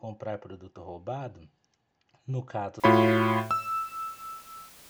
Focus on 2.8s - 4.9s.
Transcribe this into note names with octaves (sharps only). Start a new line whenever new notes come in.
A2 F4 F#4 C#5 B5
E6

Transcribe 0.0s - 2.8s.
comprar produto roubado, no caso